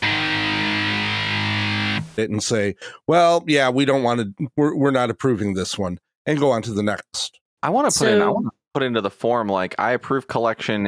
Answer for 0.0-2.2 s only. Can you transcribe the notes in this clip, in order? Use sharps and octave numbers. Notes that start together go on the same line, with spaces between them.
G#2 D#3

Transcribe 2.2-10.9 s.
it and say, "Well, yeah, we don't want to. We're we're not approving this one," and go on to the next. I want to put in. I want to put into the form like I approve collection